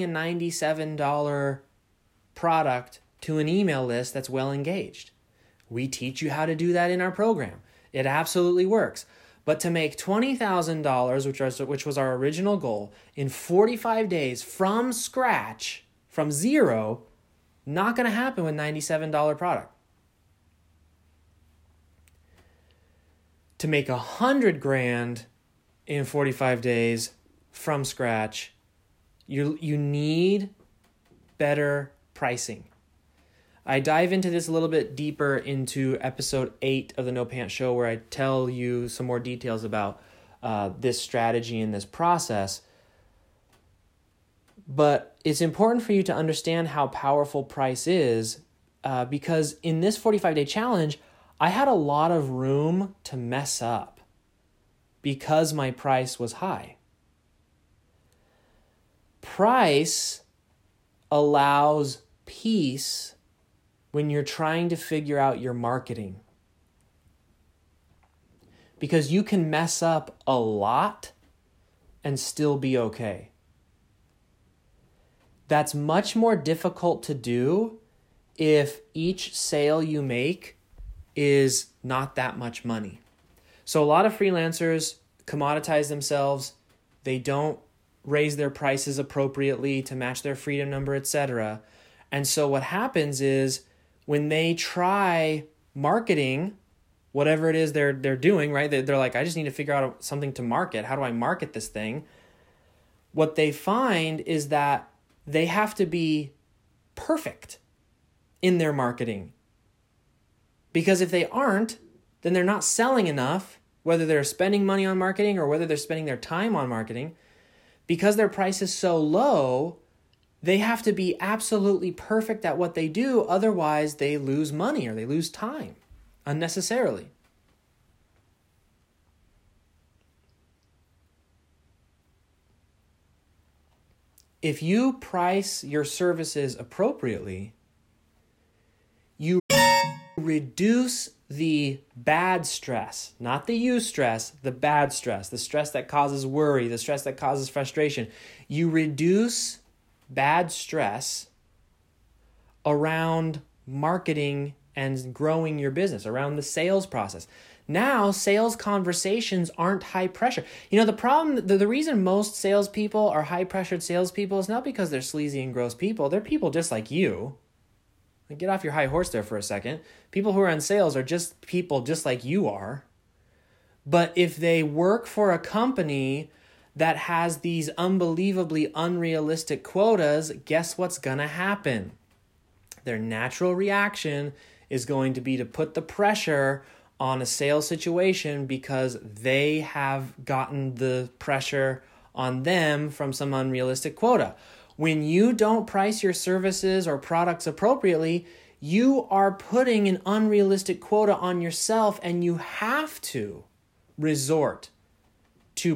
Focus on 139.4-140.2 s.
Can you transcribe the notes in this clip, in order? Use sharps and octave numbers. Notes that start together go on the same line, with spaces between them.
C#5 A5 A#5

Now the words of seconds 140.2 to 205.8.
reduce the bad stress, not the you stress, the bad stress, the stress that causes worry, the stress that causes frustration. You reduce bad stress around marketing and growing your business, around the sales process. Now, sales conversations aren't high pressure. You know, the problem, the, the reason most salespeople are high pressured salespeople is not because they're sleazy and gross people. They're people just like you. Get off your high horse there for a second. People who are in sales are just people just like you are. But if they work for a company that has these unbelievably unrealistic quotas, guess what's going to happen? Their natural reaction is going to be to put the pressure on a sales situation because they have gotten the pressure on them from some unrealistic quota. When you don't price your services or products appropriately, you are putting an unrealistic quota on yourself and you have to resort to